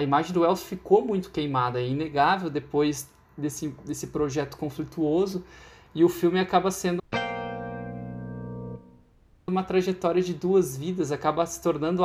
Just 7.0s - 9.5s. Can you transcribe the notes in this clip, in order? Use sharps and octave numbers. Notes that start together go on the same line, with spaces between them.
B1 A#3 C5 F5 G5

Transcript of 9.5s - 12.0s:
uma trajetória de duas vidas, acaba se tornando